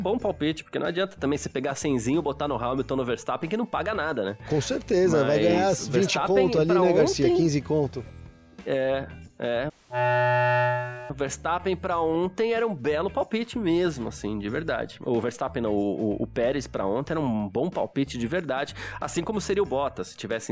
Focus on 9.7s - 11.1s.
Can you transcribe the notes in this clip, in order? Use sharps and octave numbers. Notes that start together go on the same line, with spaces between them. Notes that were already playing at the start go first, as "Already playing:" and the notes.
B2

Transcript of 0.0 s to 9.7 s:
um bom palpite, porque não adianta também você pegar cenzinho, botar no Hamilton no Verstappen, que não paga nada, né? Com certeza, mas vai ganhar 20 Verstappen conto ali, né, ontem, Garcia? 15 conto. É, é,